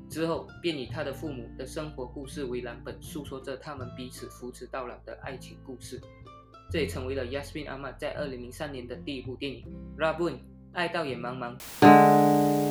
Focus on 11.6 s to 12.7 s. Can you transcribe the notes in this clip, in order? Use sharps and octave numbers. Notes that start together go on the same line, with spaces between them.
D3 G#3